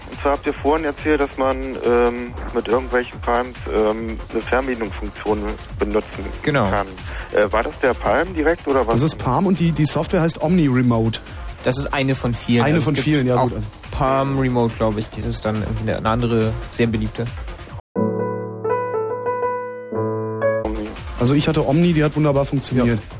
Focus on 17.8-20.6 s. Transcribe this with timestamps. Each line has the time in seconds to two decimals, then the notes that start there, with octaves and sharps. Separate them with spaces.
17.96 A2 F#3 A3 B4
18.19 B4
18.64 A4
18.70 B4
18.94 A4
19.10 B4
19.26 B4
19.42 B4
19.92 A2 A3
20.42 C#5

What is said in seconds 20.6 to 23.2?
Also ich hatte Omni, die hat wunderbar funktioniert.